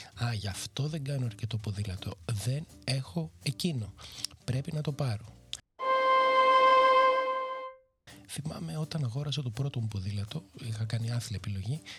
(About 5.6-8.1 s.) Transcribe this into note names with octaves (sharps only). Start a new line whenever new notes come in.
C5 C6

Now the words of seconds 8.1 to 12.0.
Θυμάμαι όταν αγόρασα το πρώτο μου ποδήλατο, είχα κάνει άθλια επιλογή,